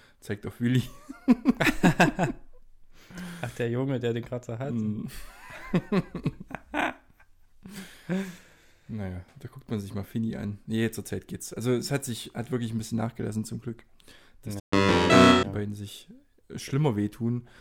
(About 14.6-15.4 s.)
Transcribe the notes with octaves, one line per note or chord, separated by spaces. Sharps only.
G2
F2
F#2 B2 E5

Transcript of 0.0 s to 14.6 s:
zeigt auf Willi. Ach, der Junge, der den Kratzer hat. Mm. naja, da guckt man sich mal Finny an. Nee, zur Zeit geht's. Also es hat sich, hat wirklich ein bisschen nachgelassen zum Glück, dass Ja.